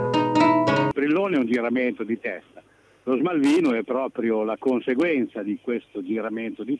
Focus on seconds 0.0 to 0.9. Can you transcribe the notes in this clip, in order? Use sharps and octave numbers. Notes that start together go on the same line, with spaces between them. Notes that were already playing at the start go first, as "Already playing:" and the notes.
Already playing: B2 G#3
D#4
D#4 E4
C#3 G#3 C#4
D#4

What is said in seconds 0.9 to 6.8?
prillone è un giramento di testa. Lo smalvino è proprio la conseguenza di questo giramento di